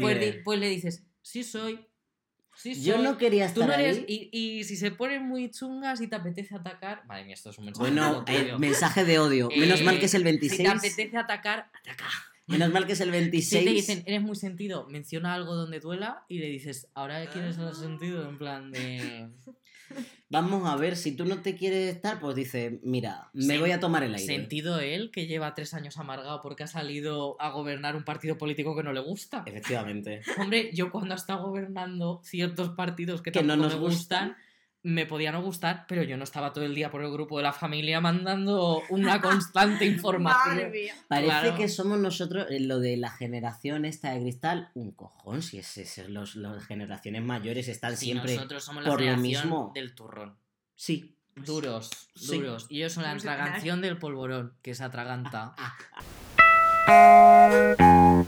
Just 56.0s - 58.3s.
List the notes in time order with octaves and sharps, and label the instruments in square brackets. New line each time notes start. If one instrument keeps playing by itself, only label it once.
[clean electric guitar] E5
[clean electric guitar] G#3 [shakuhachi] F5
[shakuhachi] B4
[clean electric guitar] F2 [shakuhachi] G#5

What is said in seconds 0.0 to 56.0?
pues, pues le dices, sí soy, sí soy. Yo no quería Tú estar no eres, ahí. y, y si se ponen muy chungas y te apetece atacar, madre mía, esto es un mensaje. Bueno, muy eh, turbio. mensaje de odio. Menos Eh, mal que es el Si te 26. apetece atacar, ataca. Menos mal que es el Si 26. te dicen, eres muy sentido, menciona algo donde duela y le dices, ahora quieres el sentido, en plan de. Vamos a ver, si tú no te quieres estar, pues dice, mira, me Sen- voy a tomar el aire. Sentido él, que lleva tres años amargado porque ha salido a gobernar un partido político que no le gusta. Efectivamente. Hombre, yo cuando está gobernando ciertos partidos que, Que no nos me gustan, me podía no gustar, pero yo no estaba todo el día por el grupo de la familia mandando una constante información. Madre mía. Parece Claro. que somos nosotros, eh, lo de la generación esta de cristal, un cojón, si es, es- los, las generaciones mayores están Sí, siempre... nosotros somos la por lo generación mismo. del turrón. Sí. Duros, Sí. duros. Y ellos son la Pues, tragación del polvorón, que se atraganta.